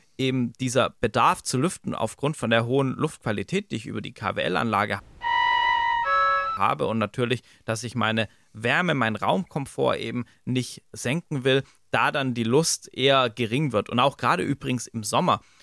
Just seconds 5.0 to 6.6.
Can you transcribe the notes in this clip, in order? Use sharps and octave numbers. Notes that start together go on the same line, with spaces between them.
A#5 B5
C#5 E6